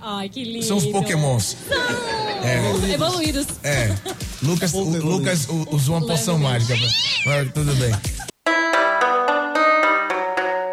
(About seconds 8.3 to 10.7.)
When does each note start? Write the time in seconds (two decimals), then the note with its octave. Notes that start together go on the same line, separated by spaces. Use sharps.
8.46 E4
8.73 G3
9.01 B3
9.28 D4
9.55 D#4
9.83 G3
10.10 F#3
10.37 F#3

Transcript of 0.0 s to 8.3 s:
Ai, que lindo. São os pokémons. São evoluídos. É. Lucas, o, Lucas usou uma poção mágica. Mas tudo bem.